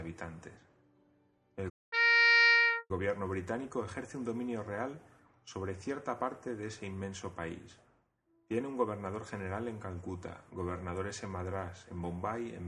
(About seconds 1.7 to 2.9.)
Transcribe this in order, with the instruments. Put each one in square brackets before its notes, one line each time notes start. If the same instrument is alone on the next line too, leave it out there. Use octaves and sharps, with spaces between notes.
[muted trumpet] A#4